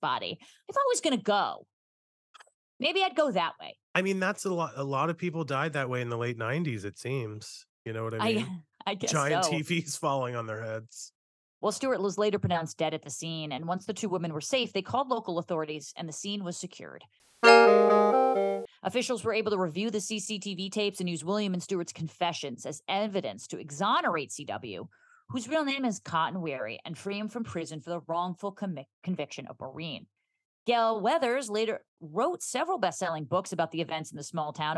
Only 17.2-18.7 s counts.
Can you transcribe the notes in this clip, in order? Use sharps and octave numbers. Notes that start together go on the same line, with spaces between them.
A#3 G4 A#4 D5 F5 G#5
G#3
G#3
C4
G3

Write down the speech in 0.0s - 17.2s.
body. I thought I was going to go. Maybe I'd go that way. I mean, that's a lot. A lot of people died that way in the late '90s. It seems. You know what I mean? I, I guess Giant so. TVs falling on their heads. Well, Stewart was later pronounced dead at the scene, and once the two women were safe, they called local authorities and the scene was secured.